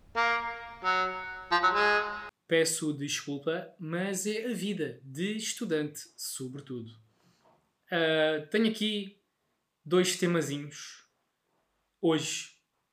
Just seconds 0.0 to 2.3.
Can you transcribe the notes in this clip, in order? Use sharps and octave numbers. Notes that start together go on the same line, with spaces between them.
A#3
F#3
F3
F#3
G#3